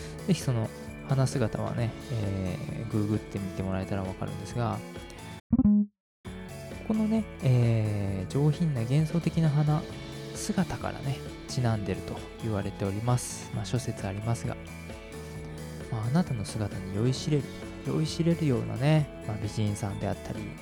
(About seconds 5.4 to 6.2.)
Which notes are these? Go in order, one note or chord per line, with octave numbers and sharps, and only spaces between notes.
A#3
C4
G#3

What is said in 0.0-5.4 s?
ぜひその花姿はね、えー、ググってみてもらえたらわかるんですが、